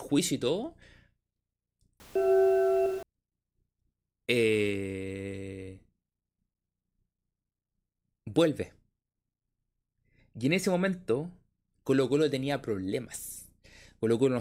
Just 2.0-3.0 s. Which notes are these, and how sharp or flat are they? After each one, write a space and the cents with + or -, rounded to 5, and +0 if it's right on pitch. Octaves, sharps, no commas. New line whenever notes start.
G4 -40 E5 +35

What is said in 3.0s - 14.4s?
eh, vuelve. Y en ese momento, Colo Colo tenía problemas. Colo Colo no